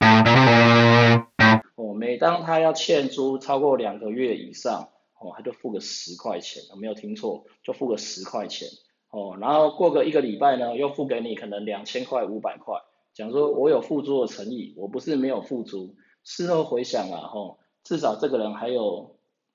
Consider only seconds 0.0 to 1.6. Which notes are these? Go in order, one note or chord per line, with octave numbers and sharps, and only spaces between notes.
A2
A#2
C3
A#2
A2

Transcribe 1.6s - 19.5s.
哦，每当他要欠租超过两个月以上，哦，他就付个十块钱，我没有听错，就付个十块钱。哦，然后过个一个礼拜呢，又付给你可能两千块、五百块，讲说我有付租的诚意，我不是没有付租。事后回想啊，吼，至少这个人还有